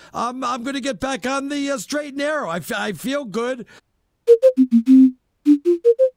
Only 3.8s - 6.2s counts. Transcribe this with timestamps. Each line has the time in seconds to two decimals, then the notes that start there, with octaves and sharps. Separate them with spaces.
4.28 A#4
4.43 C5
4.57 C4
4.72 A#3
4.87 C4
5.46 D4
5.65 F4
5.85 A#4
5.99 C5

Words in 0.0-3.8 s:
Um, I'm going to get back on the uh, straight and narrow. I, f- I feel good.